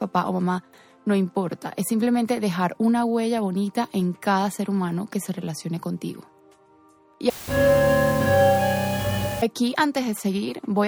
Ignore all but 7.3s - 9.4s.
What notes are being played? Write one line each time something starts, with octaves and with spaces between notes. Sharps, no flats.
G1 D2 A2 C4 C5 C#5
G2 C3 G3 C#5 G5
D5 G#5
A#1 G2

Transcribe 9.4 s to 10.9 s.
aquí, antes de seguir, voy